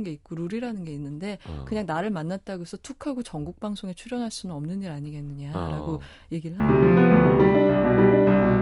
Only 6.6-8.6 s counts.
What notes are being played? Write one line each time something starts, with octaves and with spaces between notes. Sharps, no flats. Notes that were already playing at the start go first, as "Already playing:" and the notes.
Already playing: D2
C3
F3
B3
D2
C3
G3
D4
C2
B2
G3
D4
C2
B2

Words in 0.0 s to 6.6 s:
게 있고 룰이라는 게 있는데 어. 그냥 나를 만났다고 해서 툭 하고 전국 방송에 출연할 수는 없는 일 아니겠느냐라고 어. 얘기를